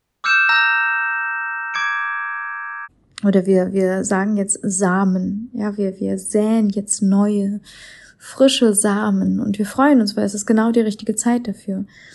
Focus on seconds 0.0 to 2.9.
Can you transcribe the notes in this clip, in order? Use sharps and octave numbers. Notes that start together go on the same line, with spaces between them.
D6 E6 F6 G6 C#7 E7
A#5 E6 G6 A#6
D6 G#6 C#7 D7